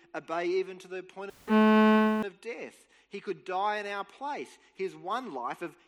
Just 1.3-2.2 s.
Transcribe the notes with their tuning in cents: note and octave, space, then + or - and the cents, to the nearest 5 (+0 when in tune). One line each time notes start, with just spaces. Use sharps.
A3 -30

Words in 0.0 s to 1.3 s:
obey even to the point